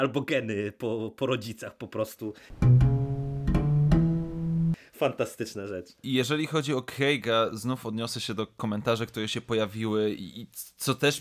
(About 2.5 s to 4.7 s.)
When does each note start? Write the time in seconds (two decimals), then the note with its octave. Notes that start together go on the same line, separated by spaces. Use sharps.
2.62 B2
2.81 C#3
3.47 E3
3.55 D3
3.92 E3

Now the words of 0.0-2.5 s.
Albo geny po, po rodzicach, po prostu